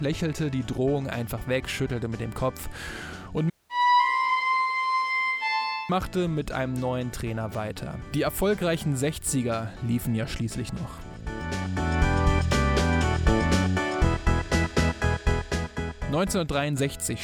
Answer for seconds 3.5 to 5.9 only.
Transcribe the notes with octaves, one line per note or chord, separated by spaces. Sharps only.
B5
C6
C6
A5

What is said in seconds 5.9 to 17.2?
machte mit einem neuen Trainer weiter. Die erfolgreichen 60er liefen ja schließlich noch. 1963